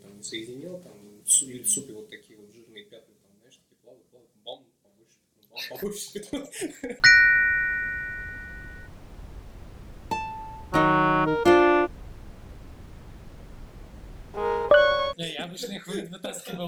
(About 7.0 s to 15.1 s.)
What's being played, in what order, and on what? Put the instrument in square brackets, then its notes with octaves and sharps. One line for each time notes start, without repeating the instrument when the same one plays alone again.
[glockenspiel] F#6 A#6 B6 D7
[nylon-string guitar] A5
[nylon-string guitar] D#3 D#4 [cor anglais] F#3
[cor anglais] A#4
[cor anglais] D4 [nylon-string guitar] F4 C5
[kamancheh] G#3 A#4
[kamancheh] C#5 C#6 [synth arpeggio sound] D5 F#6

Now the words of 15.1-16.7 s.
Я, обычно их вы- вытаскиваю